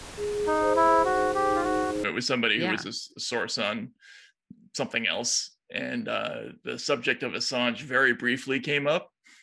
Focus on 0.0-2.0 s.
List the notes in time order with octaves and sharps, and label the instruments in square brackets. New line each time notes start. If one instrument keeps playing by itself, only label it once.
[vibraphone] G#4
[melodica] D#4
[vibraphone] C5
[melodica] E4
[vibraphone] D#4 [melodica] F#4
[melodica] G4
[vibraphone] D#4
[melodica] F4
F#4